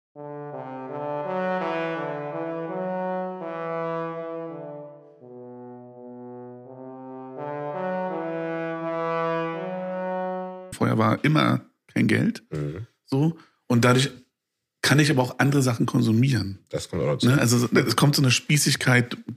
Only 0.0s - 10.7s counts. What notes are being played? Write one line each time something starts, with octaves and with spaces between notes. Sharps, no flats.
D3
C3
D3
F#3
E3
D3
E3
F#3
E3
E3
D3
B2
B2
C3
D3
F#3
E3
E3
F#3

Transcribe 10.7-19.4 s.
Vorher war immer kein Geld. Mhm. So. Und dadurch kann ich aber auch andere Sachen konsumieren. das kommt auch dazu. Ne? Also es kommt so eine Spießigkeit,